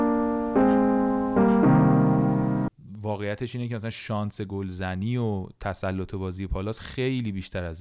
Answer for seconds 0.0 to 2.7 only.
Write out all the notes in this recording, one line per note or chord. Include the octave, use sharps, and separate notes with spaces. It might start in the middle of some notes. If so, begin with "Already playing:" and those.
Already playing: A#3 D4
G#3 C4
G3 A#3
C3 D#3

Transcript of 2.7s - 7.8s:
واقعیتش اینه که مثلا شانس گلزنی و تسلط بازی پالاس خیلی بیشتر از